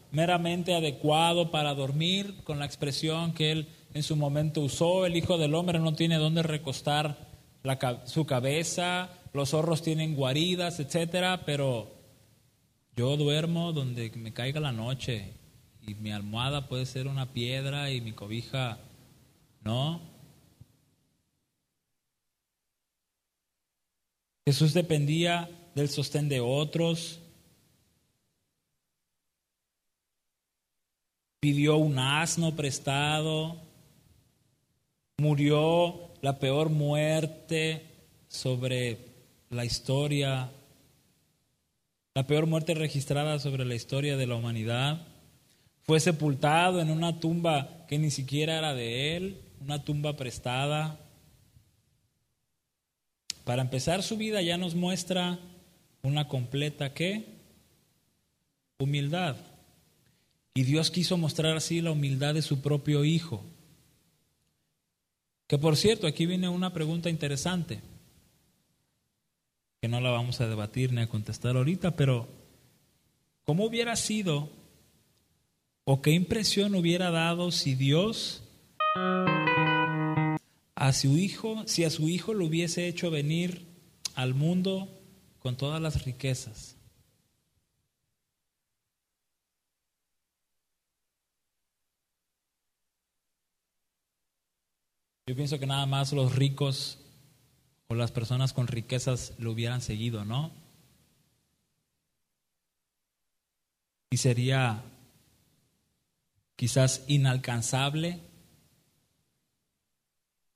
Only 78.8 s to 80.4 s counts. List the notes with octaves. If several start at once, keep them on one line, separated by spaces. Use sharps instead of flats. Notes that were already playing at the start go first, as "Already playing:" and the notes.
Already playing: D#5
F#3
D#3 C5
B4
D#3
B4
D#3
D#3